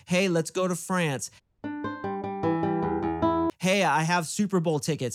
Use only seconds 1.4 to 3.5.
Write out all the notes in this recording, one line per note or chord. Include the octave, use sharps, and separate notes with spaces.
D4
C5
G3
G3
E3
G3
E2
E2
E4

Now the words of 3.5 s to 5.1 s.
Hey, I have Super Bowl tickets.